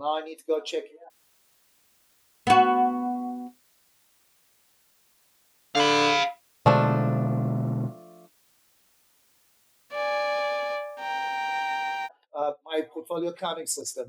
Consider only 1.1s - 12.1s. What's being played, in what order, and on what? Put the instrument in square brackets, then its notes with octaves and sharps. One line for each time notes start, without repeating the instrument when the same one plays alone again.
[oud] B3 F#4
[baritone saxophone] D3 [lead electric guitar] F5 B5
[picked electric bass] B2 D3 G#3 [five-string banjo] F3 A3 D4
[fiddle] D5 G#5
G5 A#5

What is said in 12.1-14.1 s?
uh, my portfolio accounting system.